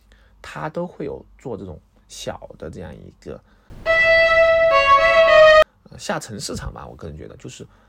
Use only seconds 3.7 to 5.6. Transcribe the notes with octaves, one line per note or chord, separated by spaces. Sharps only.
E5
C#5
E5
D#5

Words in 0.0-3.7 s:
它都会有做这种小的这样一个